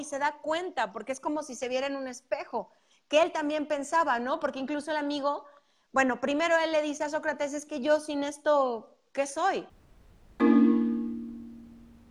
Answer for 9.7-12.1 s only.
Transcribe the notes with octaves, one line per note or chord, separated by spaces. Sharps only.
A#3 C#4 D4 E4 A#4